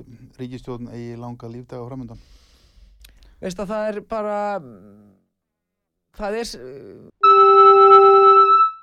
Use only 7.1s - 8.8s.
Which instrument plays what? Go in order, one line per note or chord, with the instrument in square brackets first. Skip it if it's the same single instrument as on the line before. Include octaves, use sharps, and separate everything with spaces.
[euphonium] G4 [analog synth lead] E6